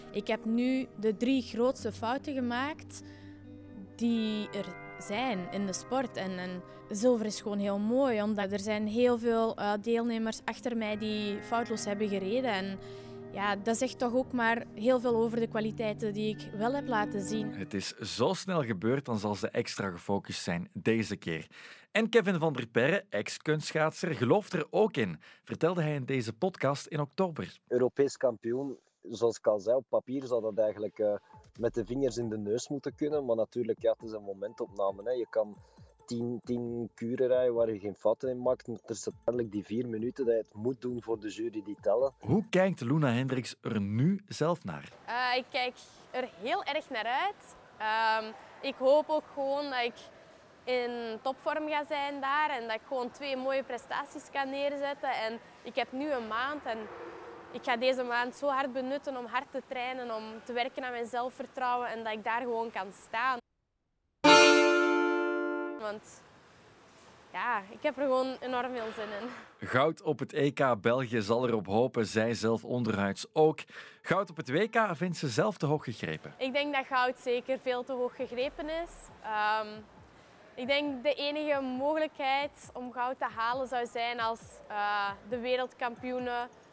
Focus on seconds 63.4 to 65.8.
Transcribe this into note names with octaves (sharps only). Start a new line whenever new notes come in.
D4 F4 A4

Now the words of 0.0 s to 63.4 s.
ik heb nu de drie grootste fouten gemaakt die er zijn in de sport. En, en zilver is gewoon heel mooi, omdat er zijn heel veel uh, deelnemers achter mij die foutloos hebben gereden. En ja, dat zegt toch ook maar heel veel over de kwaliteiten die ik wel heb laten zien. Het is zo snel gebeurd, dan zal ze extra gefocust zijn deze keer. En Kevin van der Perre, ex-kunstschaatser, gelooft er ook in, vertelde hij in deze podcast in oktober. Europees kampioen, zoals ik al zei, op papier zou dat eigenlijk... Uh met de vingers in de neus moeten kunnen. Maar natuurlijk, ja, het is een momentopname. Hè. Je kan tien, tien kuren rijden waar je geen fouten in maakt. Maar er is uiteindelijk die vier minuten dat je het moet doen voor de jury die tellen. Hoe kijkt Luna Hendricks er nu zelf naar? Uh, ik kijk er heel erg naar uit. Uh, ik hoop ook gewoon dat ik in topvorm ga zijn daar en dat ik gewoon twee mooie prestaties kan neerzetten. En ik heb nu een maand en ik ga deze maand zo hard benutten om hard te trainen, om te werken aan mijn zelfvertrouwen en dat ik daar gewoon kan staan.